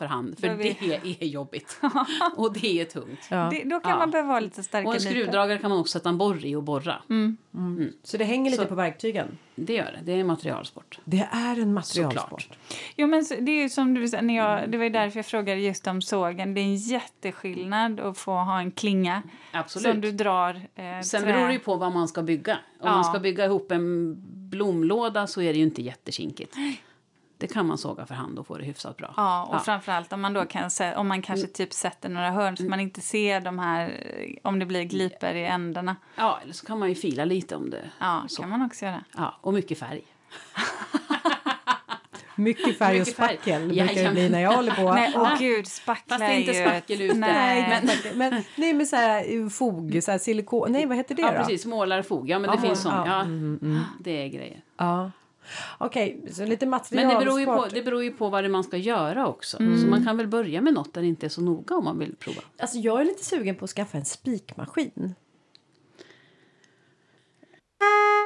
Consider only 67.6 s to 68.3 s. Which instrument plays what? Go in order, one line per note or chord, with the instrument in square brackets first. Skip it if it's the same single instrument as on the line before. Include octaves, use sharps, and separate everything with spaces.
[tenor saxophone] G#4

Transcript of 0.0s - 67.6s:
för hand. För det är jobbigt. och det är tungt. Ja. Det, då kan Ja. man behöva lite starkare Och en skruvdragare kan man också sätta en borr i och borra. Så det hänger lite Så- på verktygen. Det gör det. Det är en materialsport. Det är en materialsport. Såklart. Jo, men det är som du när jag, det var ju därför jag frågade just om sågen. Det är en jätteskillnad att få ha en klinga Absolut. som du drar eh, Sen trä. beror det ju på vad man ska bygga. Om Ja. man ska bygga ihop en blomlåda så är det ju inte jättekinkigt. Det kan man såga för hand och få det hyfsat bra. Ja, och framförallt om man då kan se, om man kanske typ sätter några hörn så man inte ser de här, eh, om det blir glipor i ändarna. Ja, eller så kan man ju fila lite om det. Ja, så. kan man också göra. Ja, och mycket färg. Mycket färg och spackel brukar det bli när jag håller på. Nej, åh gud, spackla Fast det är inte spackel ute. Nej, men, men, nej, men så här eh, fog, så här silikon, nej vad heter det Ja, då? precis. Målarfog. Ja, men det Ja, finns sånt. ja. Mm, Ja, det är grejer. Ja. Okej, så lite Men materialsport. det beror, ju på, det beror ju på vad det man ska göra också. Så man kan väl börja med något där det inte är så noga om man vill prova. Alltså jag är lite sugen på att skaffa en spikmaskin.